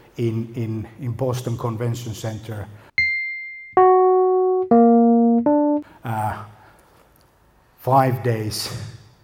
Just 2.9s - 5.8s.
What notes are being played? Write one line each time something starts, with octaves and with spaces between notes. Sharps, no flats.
C7
F#4
A#3
D4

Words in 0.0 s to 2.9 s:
in, in, in Boston Convention Center,